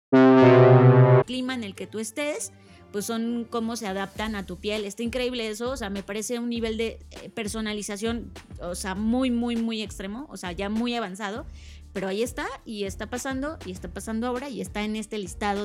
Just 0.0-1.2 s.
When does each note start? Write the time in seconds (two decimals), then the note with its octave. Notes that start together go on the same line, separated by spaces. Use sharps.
0.12 C3
0.36 C3
0.42 B2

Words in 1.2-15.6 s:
clima en el que tú estés, pues son cómo se adaptan a tu piel. Está increíble eso, o sea, me parece un nivel de personalización, o sea, muy, muy, muy extremo, o sea, ya muy avanzado pero ahí está y está pasando y está pasando ahora y está en este listado